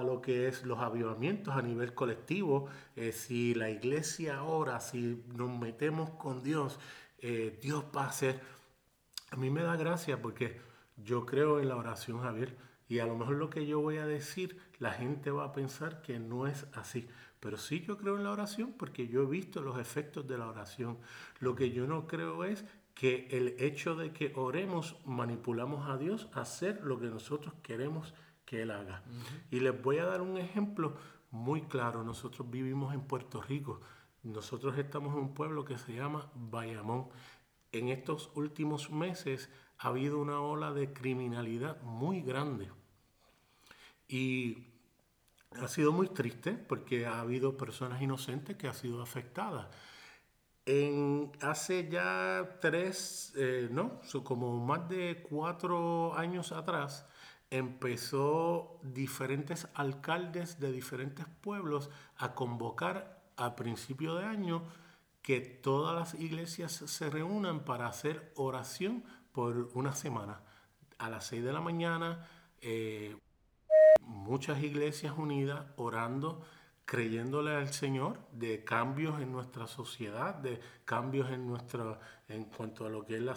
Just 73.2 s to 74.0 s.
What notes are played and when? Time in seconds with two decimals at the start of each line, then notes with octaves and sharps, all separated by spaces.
73.70 D#5